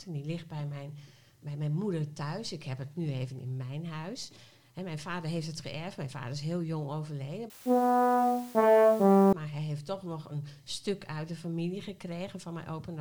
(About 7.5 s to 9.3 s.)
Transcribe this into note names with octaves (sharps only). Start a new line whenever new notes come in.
B3
A3
G3